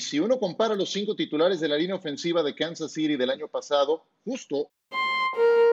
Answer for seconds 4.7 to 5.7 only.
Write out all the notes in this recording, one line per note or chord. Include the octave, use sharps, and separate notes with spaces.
C6
A#4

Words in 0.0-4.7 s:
si uno compara los cinco titulares de la línea ofensiva de Kansas City del año pasado, justo